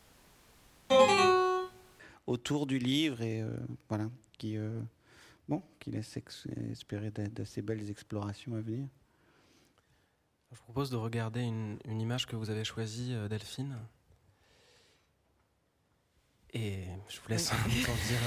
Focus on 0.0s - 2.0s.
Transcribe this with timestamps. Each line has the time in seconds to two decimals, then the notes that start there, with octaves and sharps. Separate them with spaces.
0.90 C4
0.99 G#4
1.08 G4
1.17 F#4